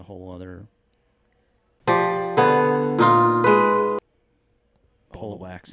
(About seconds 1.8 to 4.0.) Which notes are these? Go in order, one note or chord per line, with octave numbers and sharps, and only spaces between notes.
F3 G4 D5
D3 B3 C#5
A#2 D#4 F4
G#3 B4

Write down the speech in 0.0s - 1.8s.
whole other